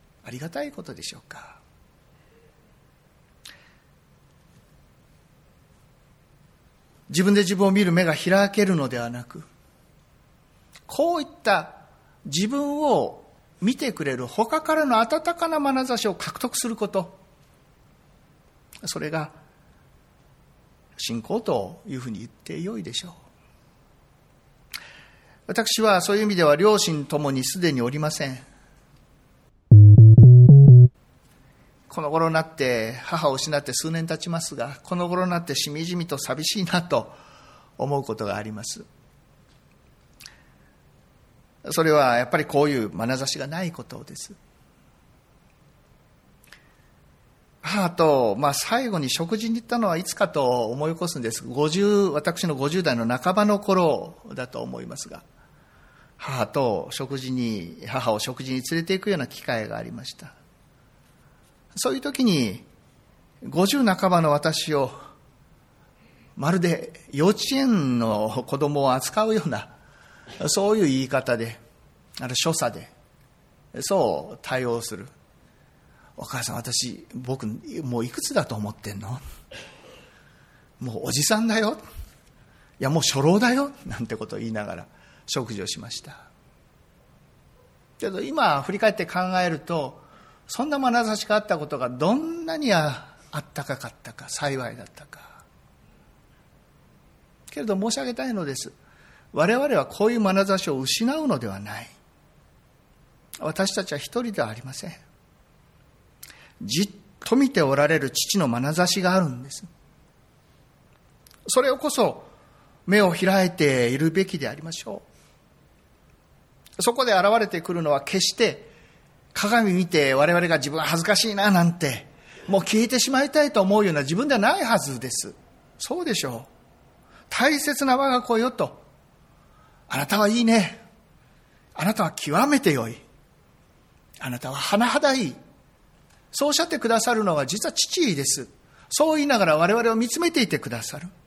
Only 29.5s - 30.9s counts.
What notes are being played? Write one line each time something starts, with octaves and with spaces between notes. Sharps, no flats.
G#2
A2
A2
B2
C#3
B2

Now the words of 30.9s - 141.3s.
この頃になって母を失って数年経ちますが、この頃になってしみじみと寂しいなと思うことがあります。それはやっぱりこういう眼差しがないことです。母と、まあ、最後に食事に行ったのはいつかと思い起こすんです。50、私の50代の半ばの頃だと思いますが、母と食事に、母を食事に連れて行くような機会がありました。そういう時に、50半ばの私を、まるで幼稚園の子供を扱うような、そういう言い方で、ある所作で、そう対応する。お母さん、私、僕、もういくつだと思ってんの？もうおじさんだよ。いや、もう初老だよ。なんてことを言いながら食事をしました。けど今振り返って考えると、そんな眼差しがあったことがどんなにあったかかったか、幸いだったか。けれど申し上げたいのです。我々はこういう眼差しを失うのではない。私たちは一人ではありません。じっと見ておられる父の眼差しがあるんです。それをこそ目を開いているべきでありましょう。そこで現れてくるのは決して鏡見て我々が自分は恥ずかしいななんてもう消えてしまいたいと思うような自分ではないはずです。そうでしょう。大切な我が子よと。あなたはいいね。あなたは極めて良い。あなたは甚だいい。そうおっしゃってくださるのは実は父です。そう言いながら我々を見つめていてくださる。